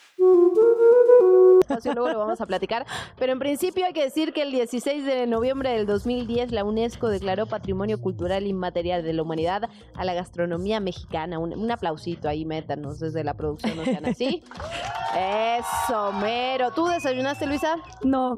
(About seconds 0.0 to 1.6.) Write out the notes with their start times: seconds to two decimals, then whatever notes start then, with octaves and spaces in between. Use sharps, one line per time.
0.19 F#4
0.34 F4
0.56 A4
0.63 A#4
0.77 A#4
0.92 B4
1.06 B4
1.21 F#4